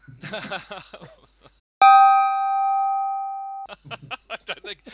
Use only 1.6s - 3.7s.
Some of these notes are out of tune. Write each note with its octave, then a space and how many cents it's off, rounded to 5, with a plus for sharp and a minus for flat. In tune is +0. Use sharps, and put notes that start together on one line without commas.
G5 +0 D#6 +20